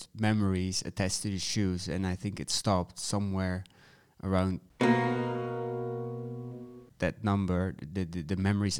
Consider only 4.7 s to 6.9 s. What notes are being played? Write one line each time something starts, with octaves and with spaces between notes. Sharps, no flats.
B2 A#3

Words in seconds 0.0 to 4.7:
memories attached to the shoes and I think it stopped somewhere around